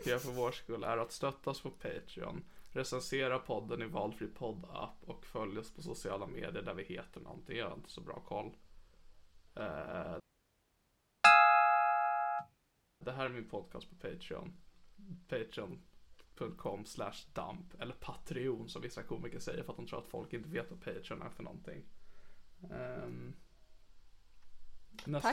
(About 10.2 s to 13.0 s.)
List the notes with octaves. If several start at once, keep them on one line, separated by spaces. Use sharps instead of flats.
F5 G#5 D#6 E6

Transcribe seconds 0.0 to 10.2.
kan göra för vår skull är att stötta oss på Patreon, recensera podden i valfri poddapp och följ oss på sociala medier där vi heter någonting. Jag har inte så bra koll. Eh,